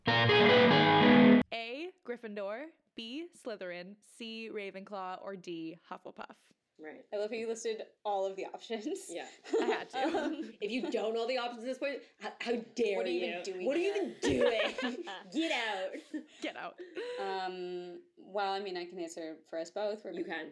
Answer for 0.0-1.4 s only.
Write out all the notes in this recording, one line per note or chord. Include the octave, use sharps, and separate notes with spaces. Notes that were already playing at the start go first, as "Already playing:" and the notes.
A#2 A#4
G#4
G3 A#3
B4
D#3 G#4
G#3 B3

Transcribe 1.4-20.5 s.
A. Gryffindor, B. Slytherin, C. Ravenclaw, or D. Hufflepuff? Right. I love how you listed all of the options. Yeah. I had to. Um, If you don't know the options at this point, how, how dare What are you you? even doing What are you even doing? Get out. Get out. um, well, I mean, I can answer for us both. We're, You can.